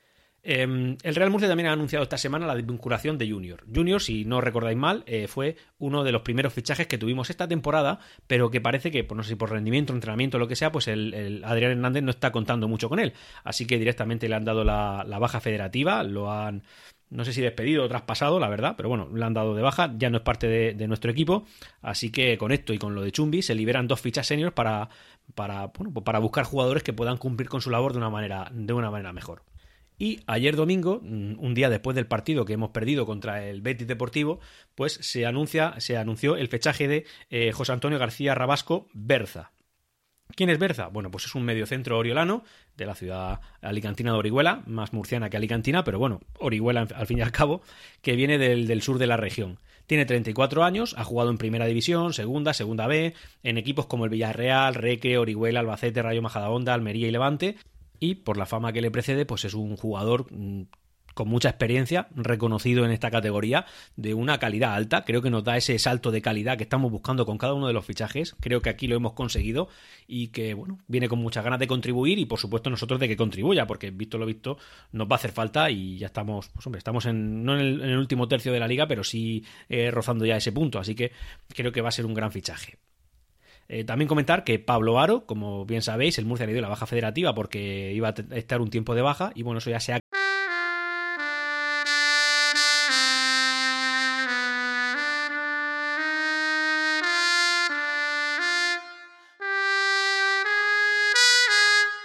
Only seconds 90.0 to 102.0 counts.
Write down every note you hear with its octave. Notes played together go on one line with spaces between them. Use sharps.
G4
F4
D4
D4
D4
C4
B3
D4
D4
D#4
F4
D4
F4
G4
G#4
B4
G#4